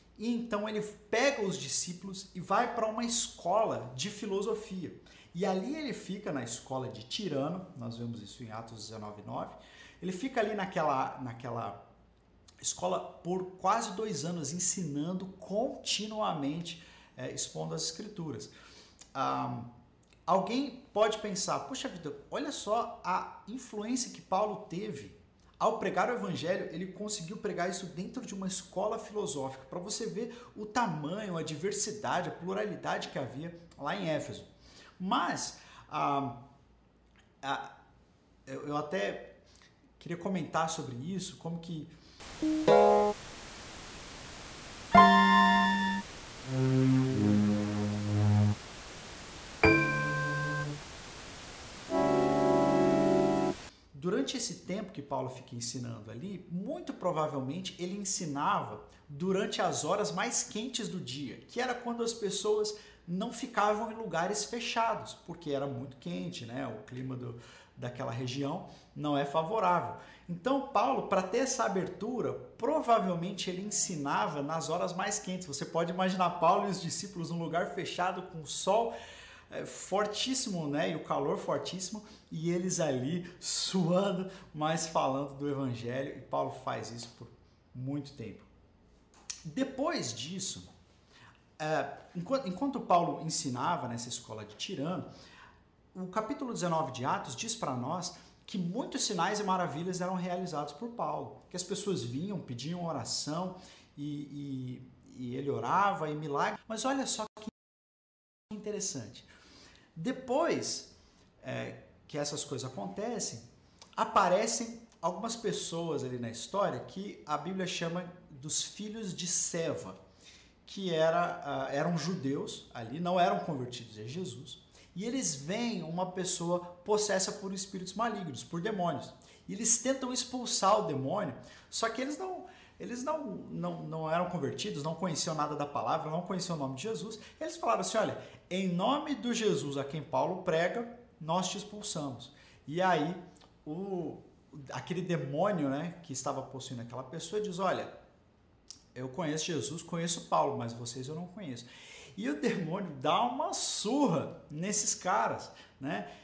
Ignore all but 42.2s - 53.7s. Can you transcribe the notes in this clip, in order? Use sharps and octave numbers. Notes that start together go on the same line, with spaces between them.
D#4
G#3 B4 C#5 F5
G3 F5 A#5 C6 A6
C3
G#2
G#2
D3 A3 E4 C5 D7
D2 G3 C#4 E4 F#4 E5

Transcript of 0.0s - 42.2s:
e então ele pega os discípulos e vai para uma escola de filosofia. E ali ele fica na escola de Tirano, nós vemos isso em Atos 19:9. Ele fica ali naquela, naquela escola por quase dois anos, ensinando continuamente, é, expondo as escrituras. Ah, Alguém pode pensar, puxa vida, olha só a influência que Paulo teve Ao pregar o evangelho, ele conseguiu pregar isso dentro de uma escola filosófica, para você ver o tamanho, a diversidade, a pluralidade que havia lá em Éfeso. Mas, ah, ah, eu até queria comentar sobre isso, como que